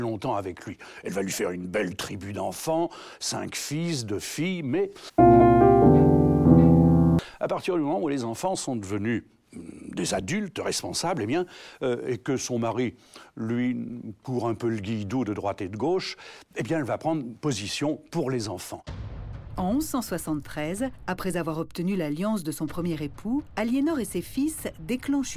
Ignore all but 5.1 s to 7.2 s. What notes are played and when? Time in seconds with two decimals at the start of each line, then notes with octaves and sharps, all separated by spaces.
5.18 C2 A#2 F4
5.40 F4
5.61 G4
5.82 E2 D3
6.45 E2 C3 E3